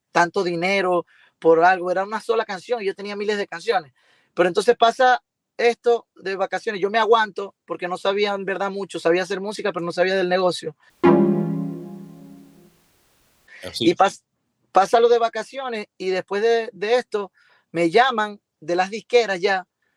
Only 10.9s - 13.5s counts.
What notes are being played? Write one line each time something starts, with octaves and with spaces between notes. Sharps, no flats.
E3 G3 G#3 C#4 F4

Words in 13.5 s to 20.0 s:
Así. Y pas, pasa lo de vacaciones y después de, de esto me llaman de las disqueras ya